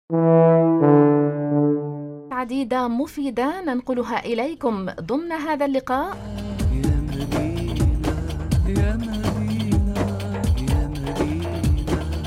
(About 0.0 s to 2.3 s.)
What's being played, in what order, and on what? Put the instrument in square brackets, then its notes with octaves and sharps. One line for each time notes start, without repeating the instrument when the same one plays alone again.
[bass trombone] E3
D3
D3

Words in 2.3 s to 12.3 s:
عديدة مفيدة ننقلها إليكم ضمن هذا اللقاء. يا مدينة يا مدينة يا مدينة